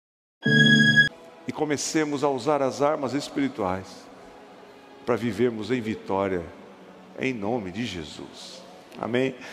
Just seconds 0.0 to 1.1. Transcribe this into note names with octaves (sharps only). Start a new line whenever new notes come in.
B2 D3 A3 G#6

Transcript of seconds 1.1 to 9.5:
e comecemos a usar as armas espirituais para vivermos em vitória, em nome de Jesus. Amém?